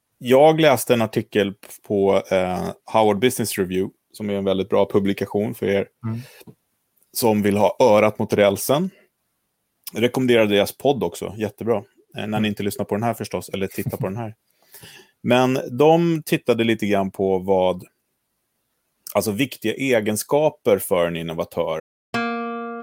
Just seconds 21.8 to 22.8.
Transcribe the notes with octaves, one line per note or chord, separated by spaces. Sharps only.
A#3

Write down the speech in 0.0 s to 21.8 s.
jag läste en artikel på uh, Howard Business Review som är en väldigt bra publikation för er mm. som vill ha örat mot rälsen. Jag rekommenderar deras podd också, jättebra. Eh, när ni inte lyssnar på den här förstås, eller tittar på den här. Men de tittade lite grann på vad, alltså viktiga egenskaper för en innovatör.